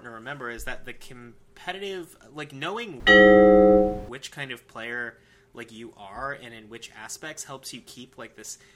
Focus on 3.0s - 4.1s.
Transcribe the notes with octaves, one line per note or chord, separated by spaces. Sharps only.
G3 D#4 E4 G#4 C5 F#5